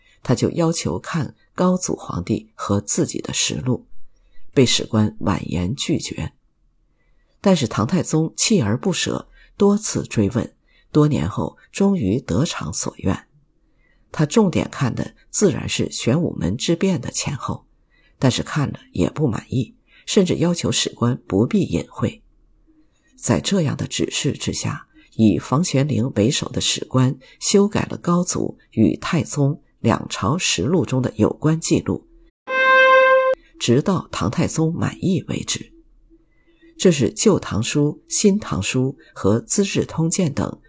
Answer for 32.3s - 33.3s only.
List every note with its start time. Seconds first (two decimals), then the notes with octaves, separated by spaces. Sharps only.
32.50 C5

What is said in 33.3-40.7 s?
直到唐太宗满意为止。这是《旧唐书》《新唐书》和《资治通鉴》等。